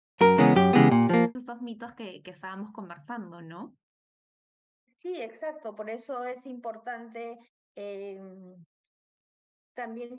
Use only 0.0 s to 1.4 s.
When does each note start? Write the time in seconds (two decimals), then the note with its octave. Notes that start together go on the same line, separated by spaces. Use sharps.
0.21 F#2 A#4
0.38 C#3 E3 G#3 B3
0.56 F#2 G4
0.73 C#3 E3 G#3 B3
0.91 A#2
1.09 F3 A#3